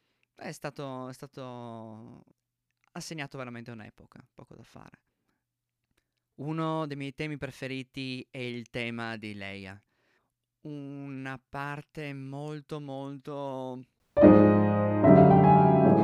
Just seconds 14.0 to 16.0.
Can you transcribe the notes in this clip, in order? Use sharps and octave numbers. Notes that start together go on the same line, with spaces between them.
D5
G#2 F3 G#3 D#5
F#2 D3 G3 E5
F5
G5
G#5
A2 E3 G#3